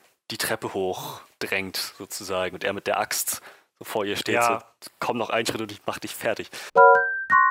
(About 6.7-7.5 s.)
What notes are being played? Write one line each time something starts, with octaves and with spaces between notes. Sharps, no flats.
A#4 C#5 F#5 B5 F6
G6
C6 C#6 F#6 A#6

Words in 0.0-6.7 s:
die Treppe hoch drängt sozusagen und er mit der Axt so vor ihr steht, Ja. so, komm noch einen Schritt und ich mach dich fertig.